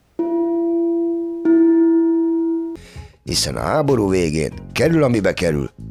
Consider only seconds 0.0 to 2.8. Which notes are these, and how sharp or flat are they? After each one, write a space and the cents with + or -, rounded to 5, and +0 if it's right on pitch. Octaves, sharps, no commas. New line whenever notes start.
E4 +40
E4 +5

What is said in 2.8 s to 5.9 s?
Hiszen a háború végén, kerül amibe kerül,